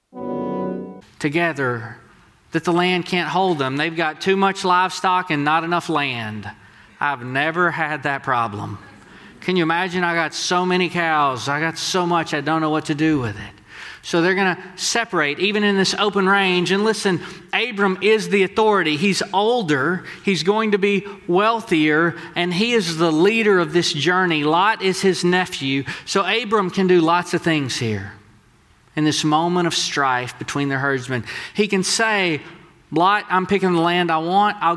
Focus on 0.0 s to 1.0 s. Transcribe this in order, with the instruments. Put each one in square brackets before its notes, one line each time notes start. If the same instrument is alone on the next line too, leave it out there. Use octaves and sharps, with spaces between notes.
[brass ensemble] G1 F#2 D#3 F#3 B3